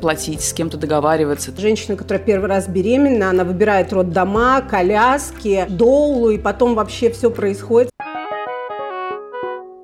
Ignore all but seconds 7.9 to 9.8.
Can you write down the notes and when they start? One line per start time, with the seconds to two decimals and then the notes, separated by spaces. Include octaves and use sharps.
8.00 G#5
8.05 D#4
8.15 F#5
8.25 G#4
8.31 D#5
8.47 B4 F#5
8.69 G#4 D#5
8.79 C#5
8.90 F#4
9.11 G#4
9.33 B4
9.43 F#4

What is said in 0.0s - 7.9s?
платить, с кем-то договариваться. Женщина, которая первый раз беременна, она выбирает роддома, коляски, сказке Доулу, и потом вообще все происходит